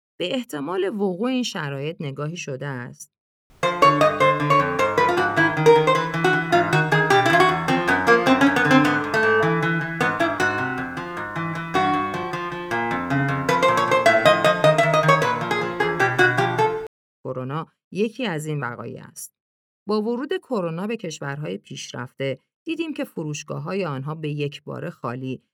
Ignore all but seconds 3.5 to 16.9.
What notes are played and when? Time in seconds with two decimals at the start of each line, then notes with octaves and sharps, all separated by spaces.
3.63 F3 C5
3.82 D3 C#5
4.01 G2 D#5
4.20 D3 C5
4.40 D3
4.50 C#5
4.60 F2
4.79 G#2 C5
4.98 F3 B4
5.09 F4
5.17 G#2 F#4
5.36 D#3 E4
5.57 D#3
5.66 A#4
5.75 D#3
5.87 C5
5.95 E3 B4
6.14 E3
6.24 F#4
6.33 E3
6.52 G#2 F4
6.73 D#3 F#4
6.92 D#3 G#4
7.10 B2 G4
7.25 E4
7.30 E2 F4
7.40 F#4
7.49 E2
7.68 F3 C4
7.88 F#2 B3
8.07 F3 A#3
8.26 F#2 C4
8.41 C#4
8.47 F#2
8.56 B3
8.65 D3
8.71 C4
8.84 G#2 B3
9.04 G#2
9.14 A3
9.23 G#2
9.43 E3
9.62 E3
9.81 E3
10.01 G#2 B3
10.19 G#2 E4
10.40 G#2 F#4
10.58 C3
10.78 F2
10.97 F3
11.17 G#2
11.36 E3
11.55 E3
11.74 G2 F#4
11.94 G2
12.14 F3
12.33 F3
12.52 F3
12.71 A#2
12.91 F2
13.10 C#3
13.28 F2
13.49 F3 B4
13.63 C5
13.68 A#2
13.77 C#5
13.88 A#2 C5
14.06 A2 E5
14.25 F3 D#5
14.44 F3 D#5
14.64 D#3 D#5
14.78 E5
14.83 D#3
14.94 D#5
15.03 D#3
15.08 C#5
15.22 A#2 B4
15.41 F3
15.51 G#4
15.61 F3
15.80 E2 G#4
15.99 B2 G4
16.18 B2 F#4
16.37 F3 G4
16.58 F3 A4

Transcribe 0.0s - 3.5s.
به احتمال وقوع این شرایط نگاهی شده است؟